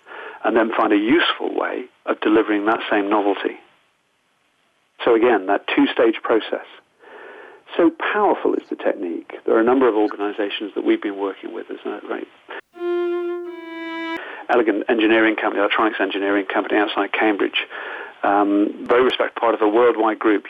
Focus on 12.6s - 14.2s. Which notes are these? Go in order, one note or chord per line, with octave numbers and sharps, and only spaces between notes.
F4
E4